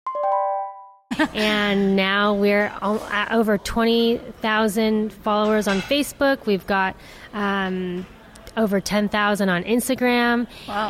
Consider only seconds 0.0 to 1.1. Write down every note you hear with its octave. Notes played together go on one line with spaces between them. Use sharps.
C6
D5
G5
B5